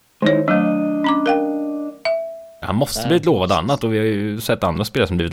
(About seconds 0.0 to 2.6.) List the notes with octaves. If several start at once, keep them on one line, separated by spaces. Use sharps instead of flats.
D#3 G#3 D#4 E4 C#5
F#3 A3 D4 D#5
C#4 A#5 D6
A#4 F5 G5
E5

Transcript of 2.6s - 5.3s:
Han måste Nej, blivit lovad annat och vi har ju sett andra spelare som blivit